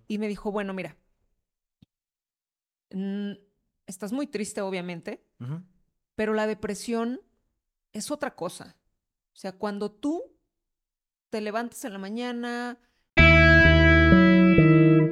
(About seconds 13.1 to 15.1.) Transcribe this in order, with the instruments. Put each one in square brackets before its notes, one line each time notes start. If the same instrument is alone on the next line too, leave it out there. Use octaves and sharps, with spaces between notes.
[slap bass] D#2 [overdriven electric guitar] E4
[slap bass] D#2
F#3
D#3